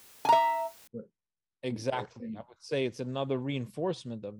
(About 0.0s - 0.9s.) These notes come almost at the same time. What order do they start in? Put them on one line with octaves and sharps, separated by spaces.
G#5 A#5 E5